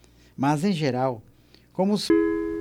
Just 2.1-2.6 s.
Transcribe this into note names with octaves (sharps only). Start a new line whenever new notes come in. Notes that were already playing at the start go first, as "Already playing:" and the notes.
Already playing: E4 G#4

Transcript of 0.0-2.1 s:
Mas, em geral, como os